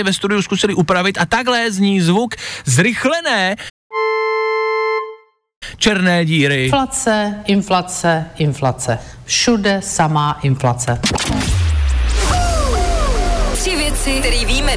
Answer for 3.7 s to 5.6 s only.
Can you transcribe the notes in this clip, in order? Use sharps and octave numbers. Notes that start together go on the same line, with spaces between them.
A4 C6